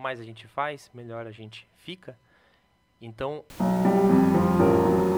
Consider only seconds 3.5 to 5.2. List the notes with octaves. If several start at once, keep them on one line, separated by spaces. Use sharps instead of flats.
B1
G3
F2
F3
A1 A#4
F#3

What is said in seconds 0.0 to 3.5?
mais a gente faz, melhor a gente fica. Então,